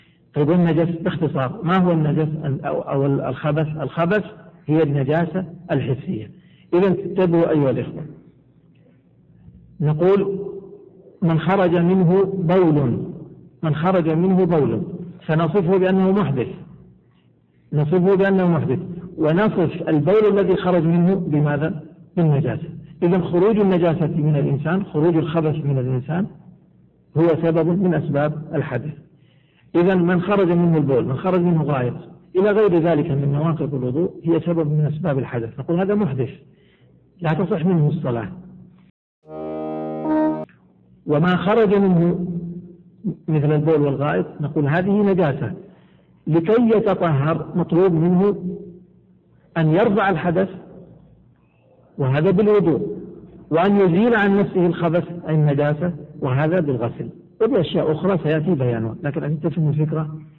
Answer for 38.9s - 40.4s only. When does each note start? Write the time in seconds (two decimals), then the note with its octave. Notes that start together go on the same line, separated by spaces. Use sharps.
39.25 D#2 D#3
40.04 D#4